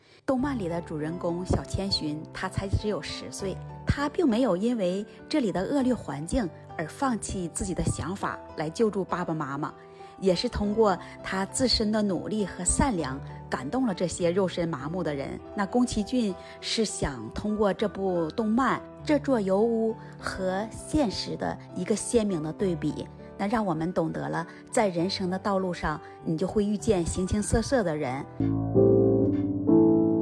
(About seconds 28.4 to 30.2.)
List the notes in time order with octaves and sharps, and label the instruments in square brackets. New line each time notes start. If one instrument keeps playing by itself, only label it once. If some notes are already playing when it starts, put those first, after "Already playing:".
Already playing: [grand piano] A1
A2 G3 C4 G4
G2
E3 A3 E4 A4